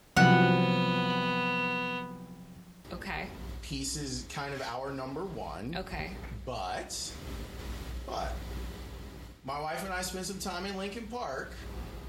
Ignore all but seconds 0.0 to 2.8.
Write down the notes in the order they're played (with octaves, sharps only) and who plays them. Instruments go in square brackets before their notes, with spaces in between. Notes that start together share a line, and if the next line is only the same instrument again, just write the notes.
[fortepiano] C2 [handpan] F3 F#3 [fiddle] B3 [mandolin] F#5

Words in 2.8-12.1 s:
Okay Piece is kind of our number one. okay But, but, my wife and I spent some time in Lincoln Park,